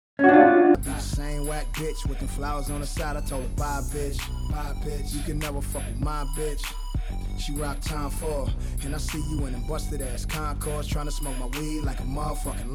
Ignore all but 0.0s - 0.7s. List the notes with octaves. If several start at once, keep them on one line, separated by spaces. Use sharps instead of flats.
C#4 D4 F4 F#4